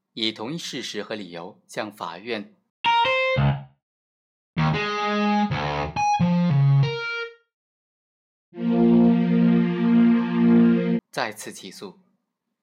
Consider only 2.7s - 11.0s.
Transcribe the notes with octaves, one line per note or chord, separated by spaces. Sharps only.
A#4
C5
C#2
D#2
G#3
D2
G#5
F3
C#3
A#4
F3 A#3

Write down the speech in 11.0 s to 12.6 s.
再次起诉。